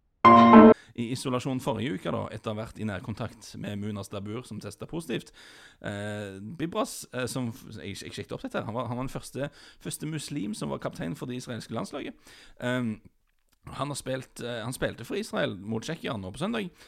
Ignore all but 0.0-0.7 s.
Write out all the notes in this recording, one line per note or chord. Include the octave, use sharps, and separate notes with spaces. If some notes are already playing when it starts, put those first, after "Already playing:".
A#2 C6
A3 D#4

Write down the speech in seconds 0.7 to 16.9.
i isolasjon forrige uke, da, etter å ha vært i nærkontakt med Munas Dabur, som testa positivt. Eh, Bibras, eh, som jeg, jeg opp dette, han var, han var den første, første, muslim som var kaptein for det israelske landslaget. Eh, han, spilt, eh, han, spilte for Israel mot Tsjekkia nå på søndag.